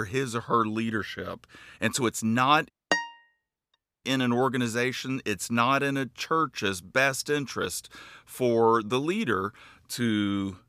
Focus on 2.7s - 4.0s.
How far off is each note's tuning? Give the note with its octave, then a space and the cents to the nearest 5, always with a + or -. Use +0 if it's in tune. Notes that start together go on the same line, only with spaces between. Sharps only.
A#5 +5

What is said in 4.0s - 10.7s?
in an organization, it's not in a church's best interest for the leader to